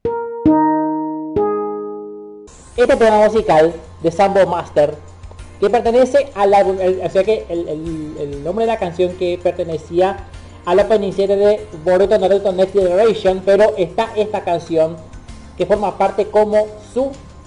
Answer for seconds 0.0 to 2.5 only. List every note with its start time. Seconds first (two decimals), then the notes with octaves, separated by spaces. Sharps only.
0.05 A#4
0.46 D#4
1.36 G#4